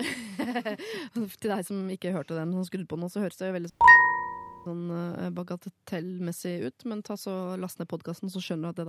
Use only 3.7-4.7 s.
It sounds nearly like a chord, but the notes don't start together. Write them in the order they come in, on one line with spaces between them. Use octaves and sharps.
A#5 B5 A#6